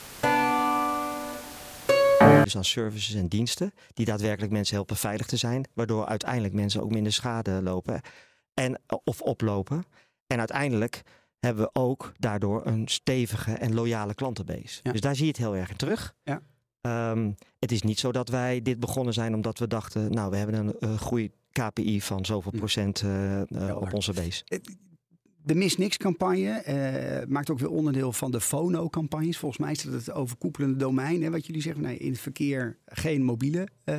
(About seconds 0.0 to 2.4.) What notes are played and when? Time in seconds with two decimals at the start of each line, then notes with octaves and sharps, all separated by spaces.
0.23 B3 D4
1.89 C#5
2.21 A1 D3